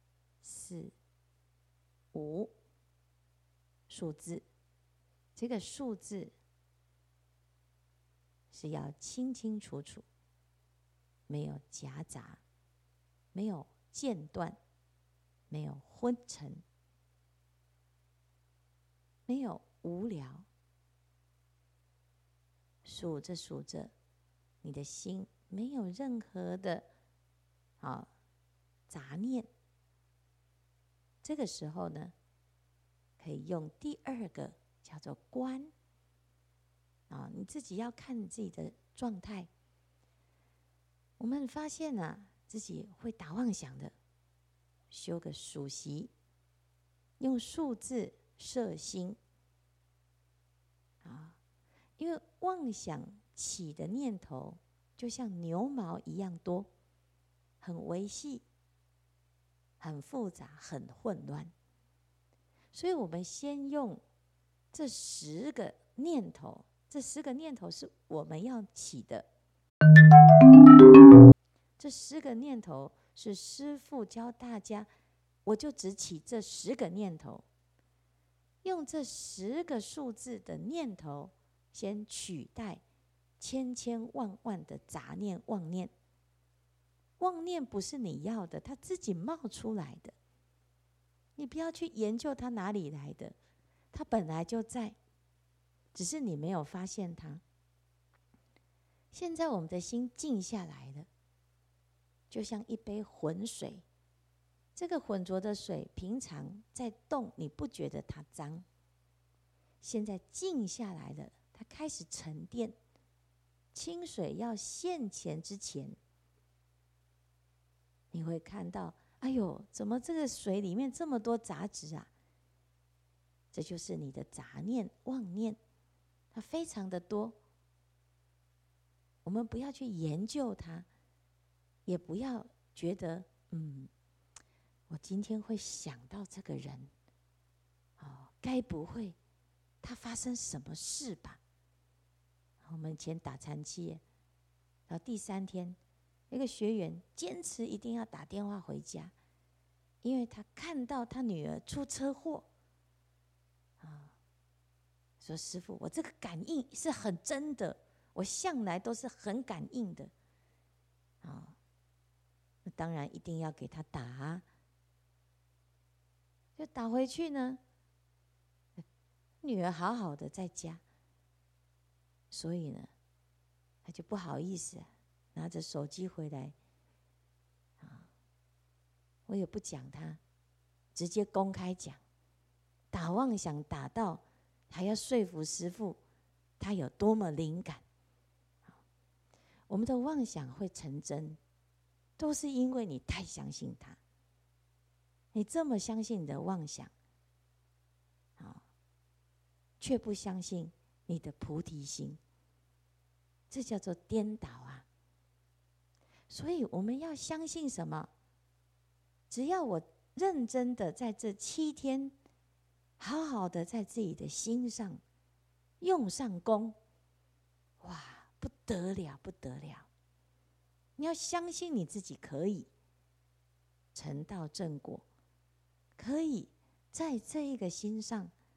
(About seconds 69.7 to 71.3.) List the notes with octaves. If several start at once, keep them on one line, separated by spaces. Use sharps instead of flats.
D#3
A6
F#5
E5
C4
D4
E6
G4
C#4
B2